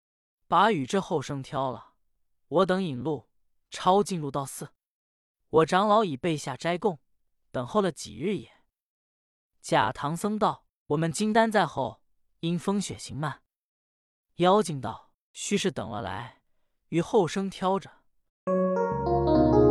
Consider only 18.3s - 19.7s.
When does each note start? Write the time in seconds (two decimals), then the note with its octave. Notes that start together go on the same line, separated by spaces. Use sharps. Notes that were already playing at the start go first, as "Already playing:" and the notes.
18.47 F#3 C#5
18.76 A#4
18.92 C#2
19.06 F4
19.27 D#4
19.35 B2 F4
19.53 G#4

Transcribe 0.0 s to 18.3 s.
把与这后生挑了，我等引路，抄近路到寺。我长老已备下斋供，等候了几日也。假唐僧道：“我们金丹在后，因风雪行慢。”妖精道：“须是等了来，与后生挑着，